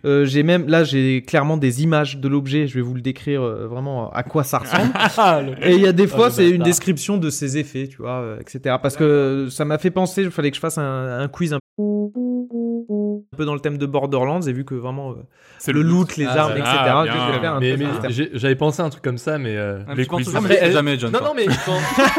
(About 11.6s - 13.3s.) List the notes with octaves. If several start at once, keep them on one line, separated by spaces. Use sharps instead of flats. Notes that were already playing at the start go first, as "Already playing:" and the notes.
G#3
B3
A#3
G#3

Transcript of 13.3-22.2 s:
peu dans le thème de Borderlands, et vu que vraiment, euh, C'est le loot, les Ah, armes, etc. ah, j'avais pensé à un truc comme ça, mais. euh, Les quiz. jamais, John. Non, non, mais.